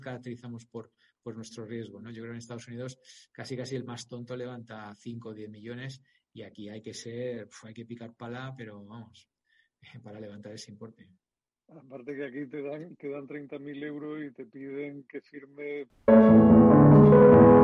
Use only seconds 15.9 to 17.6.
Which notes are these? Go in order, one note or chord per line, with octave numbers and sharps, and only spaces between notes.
A3 C#5
E2
E2
D3
G#3
B3
E2